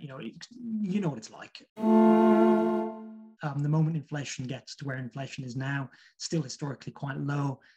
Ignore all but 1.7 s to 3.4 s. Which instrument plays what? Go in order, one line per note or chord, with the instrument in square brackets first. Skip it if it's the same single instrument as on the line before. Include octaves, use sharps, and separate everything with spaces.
[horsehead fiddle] A3 F4